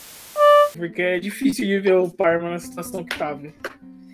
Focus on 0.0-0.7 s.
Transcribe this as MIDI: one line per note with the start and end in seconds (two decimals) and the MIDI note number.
0.38 0.63 74